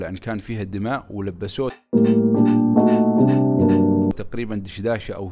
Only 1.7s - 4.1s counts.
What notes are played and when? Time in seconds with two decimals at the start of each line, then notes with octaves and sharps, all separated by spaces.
1.93 A2 G3 A#3
2.34 A#2 G3 D4 G4
2.74 A#2 A3 D#4 F#4
3.16 C3 G3 D4 G4
3.57 G2 F#3 A#3 D4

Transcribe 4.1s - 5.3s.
تقريبا دشداشة أو